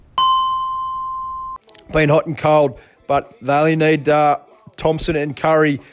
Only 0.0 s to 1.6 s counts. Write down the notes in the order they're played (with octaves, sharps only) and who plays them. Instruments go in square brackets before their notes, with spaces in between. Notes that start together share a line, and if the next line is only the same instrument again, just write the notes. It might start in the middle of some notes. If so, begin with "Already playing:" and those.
[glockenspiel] C6